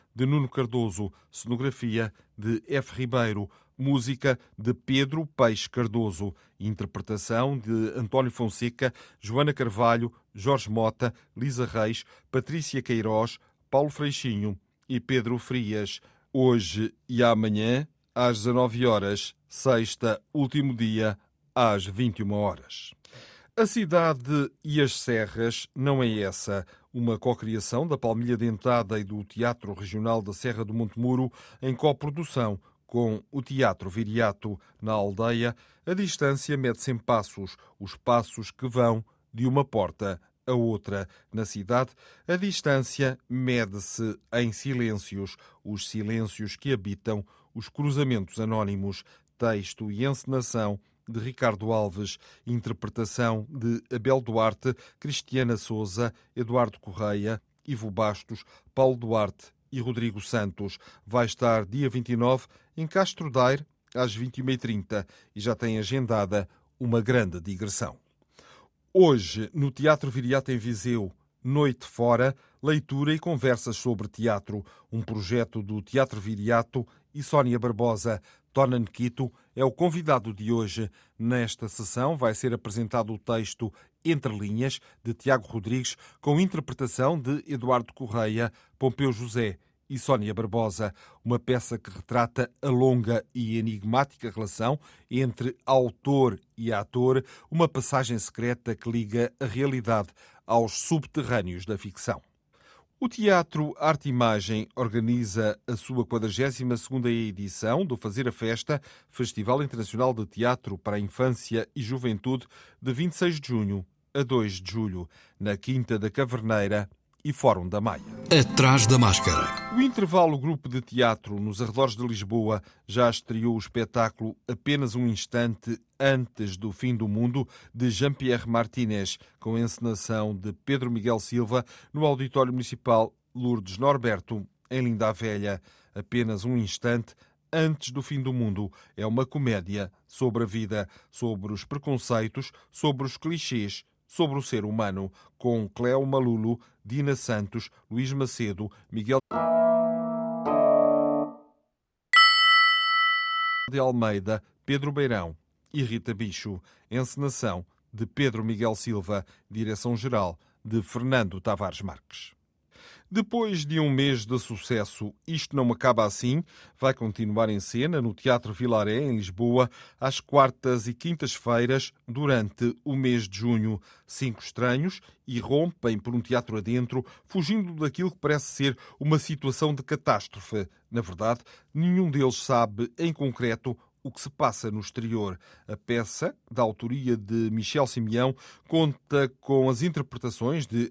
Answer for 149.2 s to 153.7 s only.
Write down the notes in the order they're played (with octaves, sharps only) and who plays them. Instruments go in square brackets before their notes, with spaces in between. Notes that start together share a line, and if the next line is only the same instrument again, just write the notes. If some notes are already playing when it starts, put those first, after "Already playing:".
[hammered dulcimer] E3 A#3 E5
D3 E4 C#5 D#5
[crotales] E6 B6